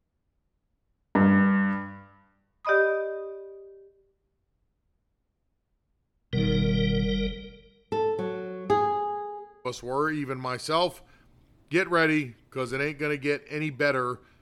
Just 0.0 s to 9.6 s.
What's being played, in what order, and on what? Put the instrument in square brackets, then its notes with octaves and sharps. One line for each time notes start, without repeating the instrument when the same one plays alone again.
[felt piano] G2
[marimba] G4 D5 D#5 B5 D#6
[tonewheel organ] F#1 G3 A#4 [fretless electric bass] B2 D#3
[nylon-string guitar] A4
F#3
G#4